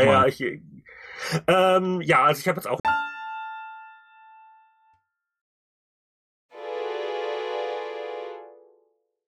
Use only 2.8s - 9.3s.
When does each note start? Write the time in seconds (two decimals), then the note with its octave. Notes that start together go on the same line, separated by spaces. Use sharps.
2.85 A5 F6
6.55 F4 F#4 G#4 A4 B4 D5